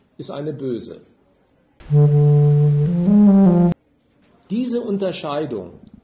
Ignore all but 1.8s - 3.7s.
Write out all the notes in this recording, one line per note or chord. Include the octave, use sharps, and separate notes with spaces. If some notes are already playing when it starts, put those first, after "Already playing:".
D3
D3
F3
G#3
G3
F3